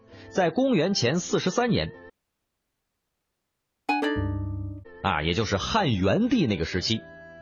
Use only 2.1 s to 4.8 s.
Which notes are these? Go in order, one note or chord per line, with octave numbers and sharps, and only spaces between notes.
D4 F#5 G#5
D4 D#4 A4 D5 G#6
C#2 G2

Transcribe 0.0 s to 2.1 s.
在公元前四十三年